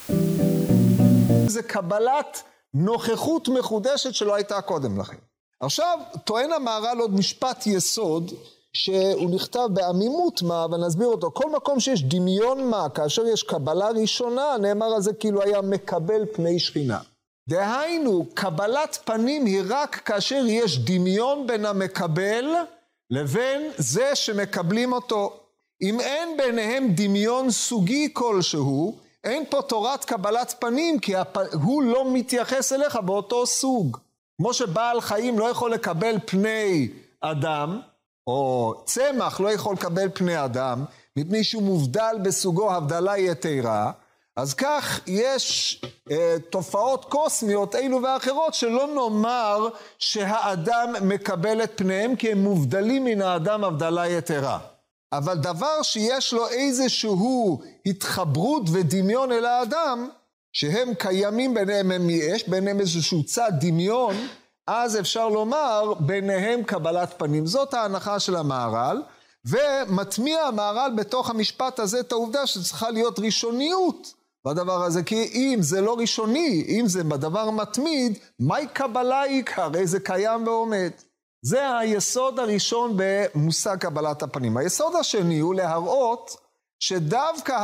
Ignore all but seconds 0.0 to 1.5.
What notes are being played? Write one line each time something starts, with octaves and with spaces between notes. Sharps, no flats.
E3 G3 B3 D4
E3 G3 B3 D4
A#2 F#3 B3 D4
A#2 F#3 B3 D4
A#2 F3 A#3 D4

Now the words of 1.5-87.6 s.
זה קבלת נוכחות מחודשת שלא הייתה קודם לכן. עכשיו, טוען המהר"ל עוד משפט יסוד, שהוא נכתב בעמימות מה, אבל נסביר אותו. כל מקום שיש דמיון מה, כאשר יש קבלה ראשונה, נאמר על זה כאילו היה מקבל פני שכינה. דהיינו, קבלת פנים היא רק כאשר יש דמיון בין המקבל לבין זה שמקבלים אותו. אם אין ביניהם דמיון סוגי כלשהו, אין פה תורת קבלת פנים, כי הפ... הוא לא מתייחס אליך באותו סוג. כמו שבעל חיים לא יכול לקבל פני אדם, או צמח לא יכול לקבל פני אדם, מפני שהוא מובדל בסוגו הבדלה יתרה, אז כך יש אה, תופעות קוסמיות אלו ואחרות שלא נאמר שהאדם מקבל את פניהם כי הם מובדלים מן האדם הבדלה יתרה. אבל דבר שיש לו איזשהו התחברות ודמיון אל האדם, שהם קיימים ביניהם, הם יש ביניהם איזשהו צד דמיון, אז אפשר לומר ביניהם קבלת פנים. זאת ההנחה של המהר"ל, ומטמיע המהר"ל בתוך המשפט הזה את העובדה שצריכה להיות ראשוניות בדבר הזה, כי אם זה לא ראשוני, אם זה בדבר מתמיד, מהי קבלה עיקר? הרי זה קיים ועומד. זה היסוד הראשון במושג קבלת הפנים. היסוד השני הוא להראות שדווקא